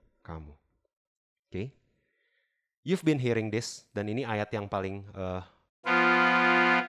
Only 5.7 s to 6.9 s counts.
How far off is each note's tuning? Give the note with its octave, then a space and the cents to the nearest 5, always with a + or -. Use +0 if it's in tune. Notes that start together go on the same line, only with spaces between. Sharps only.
F3 +0 B3 +0 F4 -10